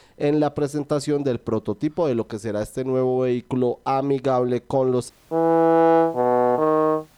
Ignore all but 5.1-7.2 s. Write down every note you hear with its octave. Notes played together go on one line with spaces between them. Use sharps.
E3
B2
D#3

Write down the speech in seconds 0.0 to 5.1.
en la presentación del prototipo de lo que será este nuevo vehículo amigable con los